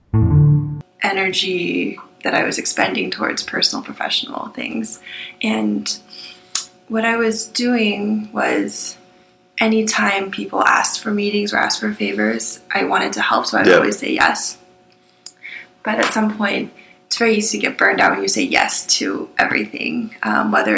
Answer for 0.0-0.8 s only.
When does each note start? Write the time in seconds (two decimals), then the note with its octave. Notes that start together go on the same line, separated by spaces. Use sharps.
0.14 A2
0.22 F2
0.31 D3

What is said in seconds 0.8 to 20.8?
energy that I was expending towards personal, professional things. And what I was doing was anytime people asked for meetings or asked for favors, I wanted to help, so I'd Yeah. always say yes. But at some point, it's very easy to get burned out when you say yes to everything, um, whether